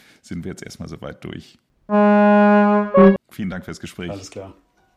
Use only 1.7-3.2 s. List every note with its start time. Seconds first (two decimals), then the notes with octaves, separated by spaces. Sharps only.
1.92 G#3
2.94 G3 C#5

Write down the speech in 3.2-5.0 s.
Vielen Dank fürs Gespräch. Alles klar.